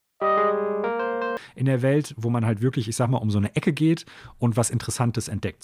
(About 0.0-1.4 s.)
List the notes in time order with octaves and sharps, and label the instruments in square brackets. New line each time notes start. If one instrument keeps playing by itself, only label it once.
[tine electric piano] G3 G4 [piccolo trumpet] D#5
[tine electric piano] G#3 G#4
A#3 A#4
C5
C5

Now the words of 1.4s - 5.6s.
in der Welt, wo man halt wirklich, ich sag mal, um so eine Ecke geht und was Interessantes entdeckt.